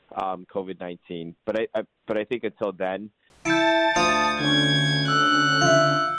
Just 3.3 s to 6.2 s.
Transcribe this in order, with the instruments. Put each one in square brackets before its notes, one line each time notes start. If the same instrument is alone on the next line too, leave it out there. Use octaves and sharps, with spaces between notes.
[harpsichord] E4 [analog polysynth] A5 A6 [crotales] G6 C#7 D7
[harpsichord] D2 F4 F5 [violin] D#6
[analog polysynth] D3 C#4 [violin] G#6
[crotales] E6 [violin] F#6
[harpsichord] F4 E5